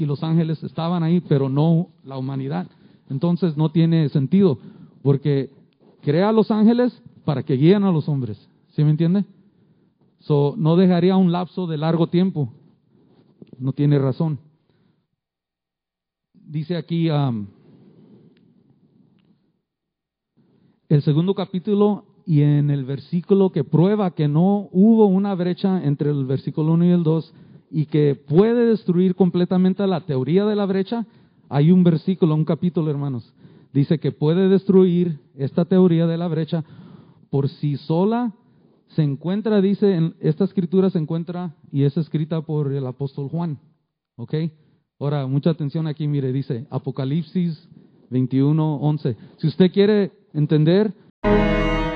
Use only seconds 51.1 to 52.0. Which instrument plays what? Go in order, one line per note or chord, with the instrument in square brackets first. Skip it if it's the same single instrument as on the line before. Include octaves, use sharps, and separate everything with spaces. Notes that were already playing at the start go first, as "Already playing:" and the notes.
[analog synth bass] D#1 [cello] E3 [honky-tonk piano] G#3 [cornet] D#4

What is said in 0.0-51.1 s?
los ángeles estaban ahí, pero no la humanidad, entonces no tiene sentido, porque crea a los ángeles para que guíen a los hombres. ¿Sí me entiende? So, no dejaría un lapso de largo tiempo. No tiene razón. Dice aquí um, el segundo capítulo y en el versículo que prueba que no hubo una brecha entre el versículo 1 y el 2 y que puede destruir completamente la teoría de la brecha, hay un versículo, un capítulo, hermanos. Dice que puede destruir esta teoría de la brecha por sí sola se encuentra, dice, en esta escritura se encuentra y es escrita por el apóstol Juan. ¿Ok? Ahora, mucha atención aquí, mire, dice Apocalipsis 21, 11. Si usted quiere entender